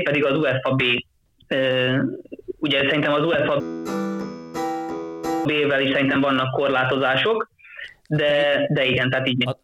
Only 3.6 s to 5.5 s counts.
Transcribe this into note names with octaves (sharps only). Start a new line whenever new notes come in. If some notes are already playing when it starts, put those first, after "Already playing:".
Already playing: E2
E3 G3 D4 A4
E2
E3 A#3 E4 G4
E2
E3 A#3 E4 G4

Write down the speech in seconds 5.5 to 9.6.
B-vel is szerintem vannak korlátozások, de, de igen, tehát így. A,